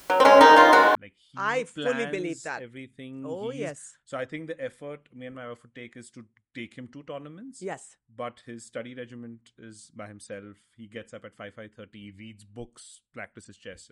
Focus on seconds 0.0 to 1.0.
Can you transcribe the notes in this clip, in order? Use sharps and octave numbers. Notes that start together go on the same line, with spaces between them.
F#3
C4
G#3 C#4
D#3 D#4
D#3 F4
G#3 F#4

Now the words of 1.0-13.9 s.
Like he I fully believe that. everything. Oh, He's- yes. So I think the effort me and my wife would take is to take him to tournaments. Yes. But his study regiment is by himself. He gets up at five five thirty, reads books, practices chess.